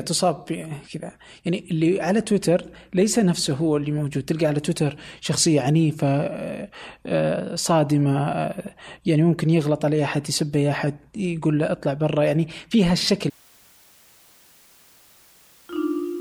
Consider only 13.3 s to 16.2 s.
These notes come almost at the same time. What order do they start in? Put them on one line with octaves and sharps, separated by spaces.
F4 D#4 D4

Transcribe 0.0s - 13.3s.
تصاب كذا. يعني اللي على تويتر ليس نفسه هو اللي موجود تلقى على تويتر شخصية عنيفة آه، آه، صادمة آه، يعني ممكن يغلط على أحد يسب أي أحد يقول له اطلع برا. يعني فيها الشكل